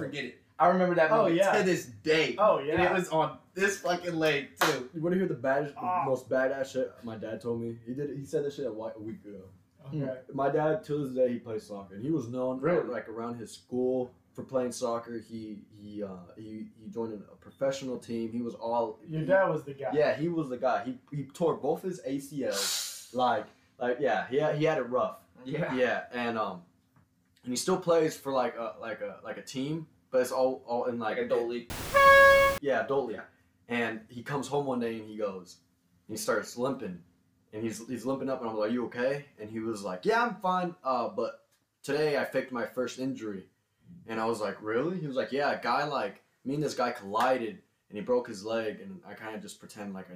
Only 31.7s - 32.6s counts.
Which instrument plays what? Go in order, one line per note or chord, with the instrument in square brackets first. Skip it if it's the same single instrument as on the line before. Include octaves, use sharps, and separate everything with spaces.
[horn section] C#5